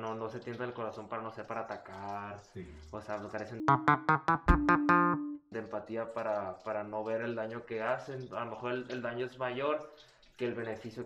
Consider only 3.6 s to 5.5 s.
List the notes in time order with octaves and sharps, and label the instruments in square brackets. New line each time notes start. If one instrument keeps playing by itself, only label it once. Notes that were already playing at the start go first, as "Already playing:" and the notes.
Already playing: [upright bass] D#4
[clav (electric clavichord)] C#3
D3
D#3
E3
[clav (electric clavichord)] F3 [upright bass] D4
[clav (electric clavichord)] F3
F3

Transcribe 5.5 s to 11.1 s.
de empatía para, para no ver el daño que hacen. A lo mejor el, el daño es mayor que el beneficio